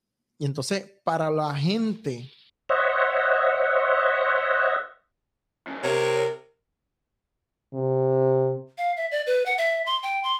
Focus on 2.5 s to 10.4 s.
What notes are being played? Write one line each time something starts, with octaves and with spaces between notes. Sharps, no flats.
C5 C#5 D#5 E5 F#5
F2 C#3
C3 A#4 C#5
C3
F5
E5
D5
B4
F#5
E5
C6
G5
C6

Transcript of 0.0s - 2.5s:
y entonces, para la gente,